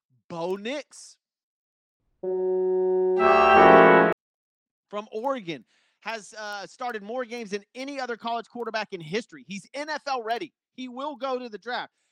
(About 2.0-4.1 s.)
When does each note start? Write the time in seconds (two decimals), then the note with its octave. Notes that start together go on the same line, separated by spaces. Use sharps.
2.23 F#3
3.19 D2 G4 E5
3.55 A#2 F3 G#3 A3 C#4 E4 F#4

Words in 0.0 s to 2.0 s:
Bo Nix